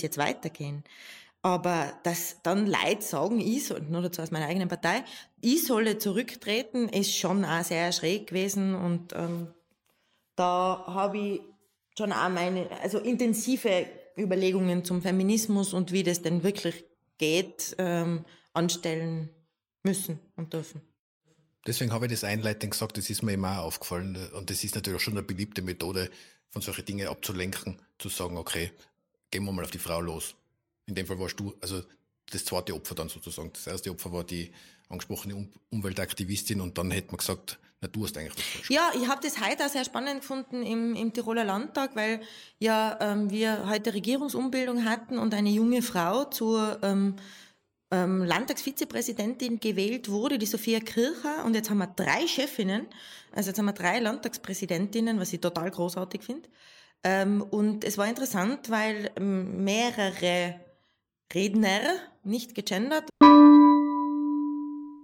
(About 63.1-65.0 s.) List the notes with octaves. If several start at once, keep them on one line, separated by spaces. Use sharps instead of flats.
D4 B5